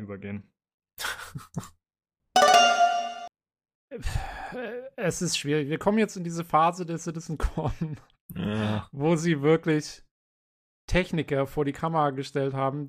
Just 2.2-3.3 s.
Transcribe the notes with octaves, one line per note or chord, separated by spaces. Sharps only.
F#5
D5
F#5
F5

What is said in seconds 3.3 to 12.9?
es ist schwierig. Wir kommen jetzt in diese Phase der CitizenCon, ja. wo sie wirklich Techniker vor die Kamera gestellt haben,